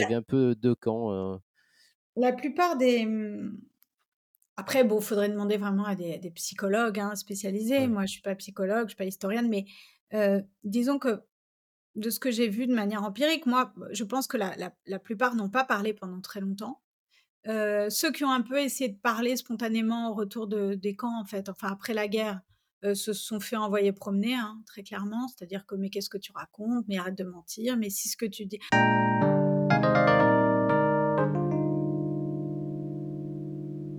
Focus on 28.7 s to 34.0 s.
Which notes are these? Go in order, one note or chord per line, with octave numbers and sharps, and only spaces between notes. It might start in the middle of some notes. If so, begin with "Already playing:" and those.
A#2 G#3 D4 G5 A#5
D3 G3 D4
C3 D#3 G#3 D#4 F5 G#5
C5 D#5
D5 F5
A#4 D5
A#2 G3 C4 D#4 A#4 D5
D3 G#3 D#4 A#4 D5
D3 G3 D4 G#4 C5
F4
D#4